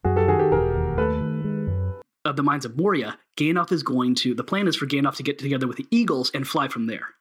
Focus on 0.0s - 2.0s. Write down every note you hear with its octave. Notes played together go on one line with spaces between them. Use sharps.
F#2 F#4 G#4
G4 A4
D#3 F#4 G#4
G4 A4
E1 G#4 A#4
D#2
A3 A4 B4
D#3
G#3
F#2